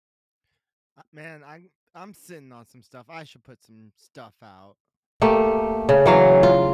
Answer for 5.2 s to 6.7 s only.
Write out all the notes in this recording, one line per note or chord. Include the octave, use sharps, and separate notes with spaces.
A3 A#3 G4
C#3
E3 F#3 F5
F4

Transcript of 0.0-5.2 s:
Uh, Man, I'm I'm sitting on some stuff. I should put some stuff out.